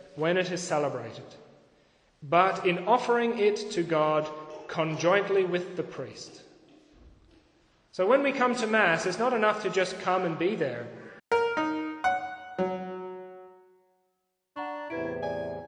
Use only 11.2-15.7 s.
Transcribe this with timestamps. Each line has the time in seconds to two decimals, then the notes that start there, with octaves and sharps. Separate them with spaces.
11.32 A#4
11.57 D#4
12.04 F#5
12.58 F#3
14.56 D4 F#5 A#5 C#6
14.90 E2 A2 C3 E4 B4 G#6 D7
15.23 D5 G#5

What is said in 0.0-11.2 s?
when it is celebrated, but in offering it to God conjointly with the priest. So when we come to Mass, it's not enough to just come and be there.